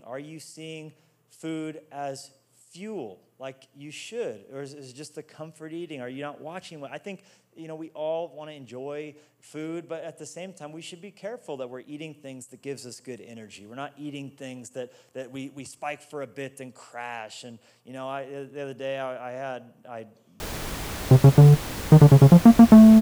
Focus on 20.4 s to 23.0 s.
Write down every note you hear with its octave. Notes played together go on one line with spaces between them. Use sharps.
C3
C#3
D3
D#3
D3
C#3
C#3
F3
A#3
A#3
A3